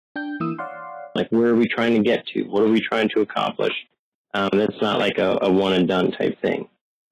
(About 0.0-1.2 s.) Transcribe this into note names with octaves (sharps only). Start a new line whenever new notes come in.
D4 G5 G6
E3 A#3 E4 D#6 E6
C#5 D5 F5 F#5 C6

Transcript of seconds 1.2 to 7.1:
Like, where are we trying to get to? What are we trying to accomplish? Um, that's not like a, a one and done type thing.